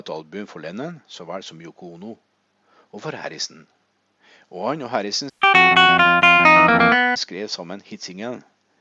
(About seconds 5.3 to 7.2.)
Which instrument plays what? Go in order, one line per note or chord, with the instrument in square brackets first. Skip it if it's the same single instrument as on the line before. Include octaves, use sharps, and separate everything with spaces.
[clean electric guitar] G4
F2 F#4
F2
F#4
F2
F4
F2
F2 F4
F2
D#4
E3
A#3
F2
A#3
B3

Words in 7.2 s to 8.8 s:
skrev sammen hitsingelen